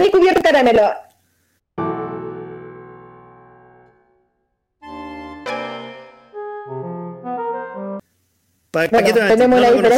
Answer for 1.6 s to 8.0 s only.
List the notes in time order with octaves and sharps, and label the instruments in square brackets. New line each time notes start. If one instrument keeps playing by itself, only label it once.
[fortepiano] B1 E3 A3 F#4 A4 D6
[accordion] D#2 A5 C6 [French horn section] D4
[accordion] C3 [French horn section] A#3 [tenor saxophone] C4 [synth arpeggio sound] B4 D5 G#5
[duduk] G#4
C3
F3
B3
A#4
C5
G3